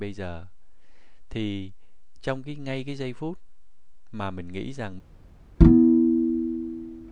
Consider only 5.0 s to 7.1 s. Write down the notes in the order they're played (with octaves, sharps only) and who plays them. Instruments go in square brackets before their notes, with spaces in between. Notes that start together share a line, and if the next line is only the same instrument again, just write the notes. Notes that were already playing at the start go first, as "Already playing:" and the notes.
[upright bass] B3 E4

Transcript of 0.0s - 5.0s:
bây giờ, thì trong cái ngay cái giây phút mà mình nghĩ rằng